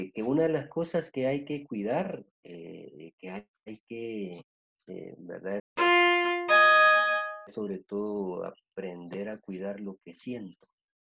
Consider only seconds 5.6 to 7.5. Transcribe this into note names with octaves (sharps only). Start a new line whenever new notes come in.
F4
D#5 G#5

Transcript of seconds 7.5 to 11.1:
sobre todo aprender a cuidar lo que siento,